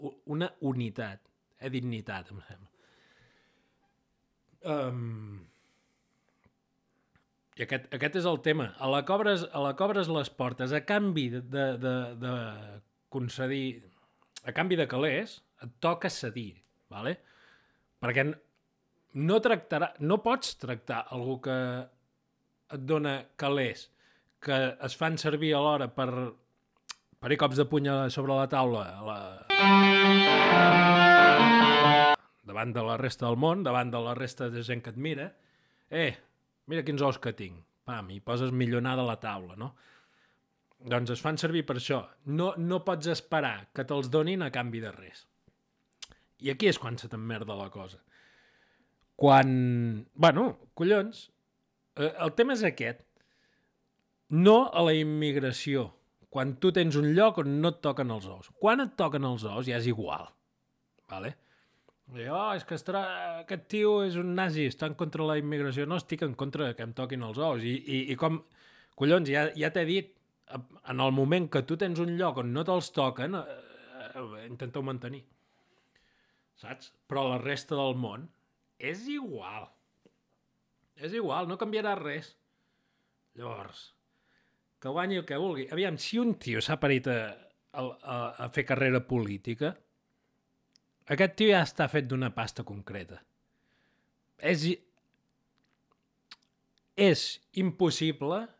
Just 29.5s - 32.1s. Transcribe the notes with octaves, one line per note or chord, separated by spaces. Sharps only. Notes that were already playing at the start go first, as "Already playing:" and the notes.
Already playing: G4
G3
G4
G4
D3
F3
F3
F4
D3
A#3
D3
D3